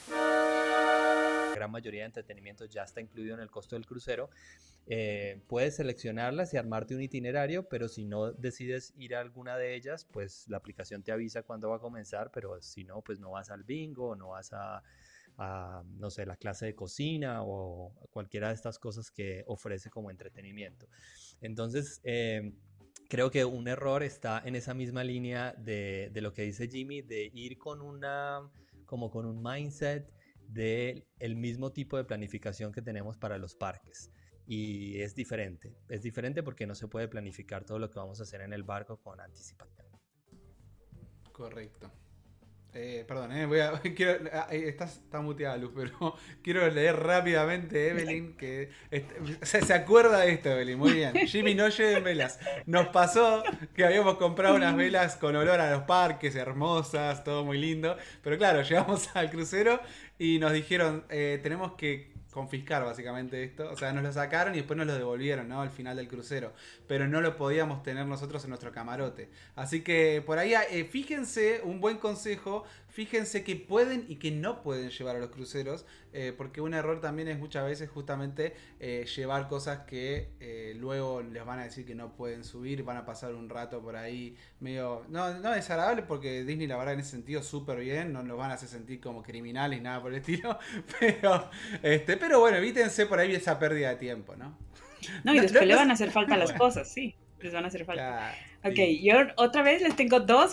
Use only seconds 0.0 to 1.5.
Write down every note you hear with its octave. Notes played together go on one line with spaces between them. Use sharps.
D#4 A#4 D5 F#5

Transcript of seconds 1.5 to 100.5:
gran mayoría de entretenimiento ya está incluido en el costo del crucero, eh, puedes seleccionarlas y armarte un itinerario, pero si no decides ir a alguna de ellas, pues la aplicación te avisa cuándo va a comenzar, pero si no, pues no vas al bingo, no vas a, no sé, la clase de cocina o cualquiera de estas cosas que ofrece como entretenimiento. Entonces, eh, creo que un error está en esa misma línea de, lo que dice Jimmy, de ir con una como con un mindset del el mismo tipo de planificación que tenemos para los parques. Y es diferente, es diferente porque no se puede planificar todo lo que vamos a hacer en el barco con anticipación. Correcto. Eh, perdón, eh, voy a, quiero, ah, eh, está muteada Luz, pero quiero leer rápidamente Evelyn, que se, acuerda de esto, Evelyn, muy bien. Jimmy, no lleven velas. Nos pasó que habíamos comprado unas velas con olor a los parques, hermosas, todo muy lindo, pero claro, llegamos al crucero y nos dijeron, eh, tenemos que confiscar básicamente esto. O sea, nos lo sacaron y después nos lo devolvieron, ¿no? Al final del crucero. Pero no lo podíamos tener nosotros en nuestro camarote. Así que por ahí, eh, fíjense, un buen consejo, fíjense que pueden y que no pueden llevar a los cruceros. Eh, porque un error también es muchas veces justamente eh, llevar cosas que luego les van a decir que no pueden subir, van a pasar un rato por ahí medio... No, no desagradable porque Disney la verdad en ese sentido súper bien, no nos van a hacer sentir como criminales, nada por el estilo. Pero, este, pero bueno, evítense por ahí esa pérdida de tiempo, ¿no? No, y después le van a hacer falta las cosas, sí. Les van a hacer falta. ok, yo otra vez les tengo dos